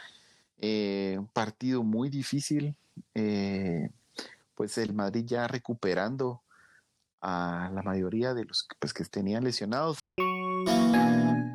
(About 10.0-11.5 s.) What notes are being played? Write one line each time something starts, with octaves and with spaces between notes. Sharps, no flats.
F#3 C#6
E3 A#3
B2 D4 G#5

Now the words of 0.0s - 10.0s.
un partido muy difícil, pues el Madrid ya recuperando a la mayoría de los pues, que tenían lesionados.